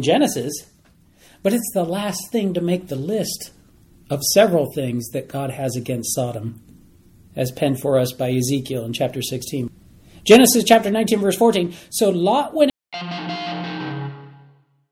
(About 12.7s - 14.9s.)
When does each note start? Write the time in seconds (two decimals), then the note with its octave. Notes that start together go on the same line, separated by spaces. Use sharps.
12.94 F3 F5
13.11 D#4 F5
13.29 D#4 F5
13.46 F3
13.64 D#4
13.80 C#3